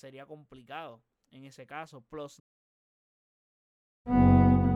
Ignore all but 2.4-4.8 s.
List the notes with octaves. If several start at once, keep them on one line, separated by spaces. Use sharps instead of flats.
F#1 B3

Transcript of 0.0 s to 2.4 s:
sería complicado en ese caso. Plus